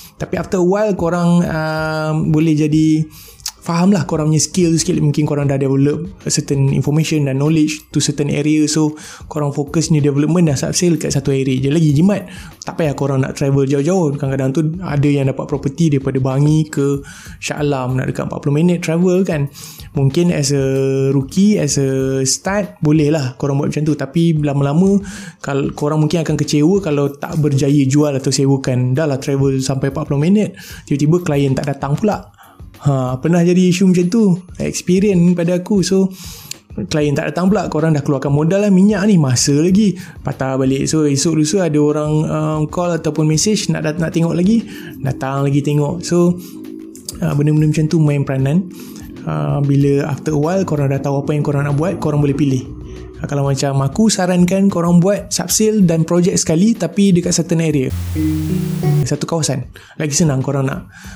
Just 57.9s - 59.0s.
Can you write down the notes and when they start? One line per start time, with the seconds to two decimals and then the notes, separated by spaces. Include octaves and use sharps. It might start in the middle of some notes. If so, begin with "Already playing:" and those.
Already playing: F2
58.16 D#3
58.50 F#3
58.83 D3 F#4